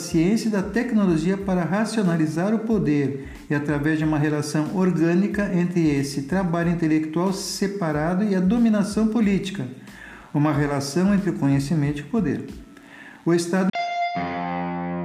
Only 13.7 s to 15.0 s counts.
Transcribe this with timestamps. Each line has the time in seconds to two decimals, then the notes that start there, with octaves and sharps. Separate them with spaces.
13.75 F5
14.16 F2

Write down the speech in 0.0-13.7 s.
ciência e da tecnologia para racionalizar o poder e através de uma relação orgânica entre esse trabalho intelectual separado e a dominação política, uma relação entre o conhecimento e o poder. O Estado